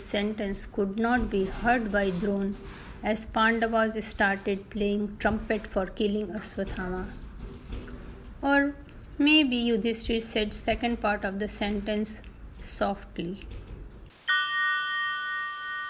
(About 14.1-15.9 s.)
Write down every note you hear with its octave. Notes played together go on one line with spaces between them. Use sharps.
D6 F#6 A#6 G7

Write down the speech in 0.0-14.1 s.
sentence could not be heard by Drona as Pandavas started playing trumpet for killing Aswathama. Or maybe Yudhishthir said second part of the sentence softly.